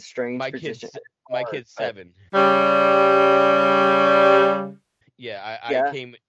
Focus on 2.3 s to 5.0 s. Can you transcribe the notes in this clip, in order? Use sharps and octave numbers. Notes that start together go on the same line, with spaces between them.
C#3 G3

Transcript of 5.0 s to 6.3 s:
Yeah, I, yeah. I came.